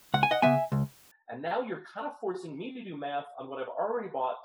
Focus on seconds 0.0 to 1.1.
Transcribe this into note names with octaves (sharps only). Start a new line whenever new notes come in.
C#2 F#5
G#5
D#5 F#5
C#3 G#3 B3 E5 G#5
C#2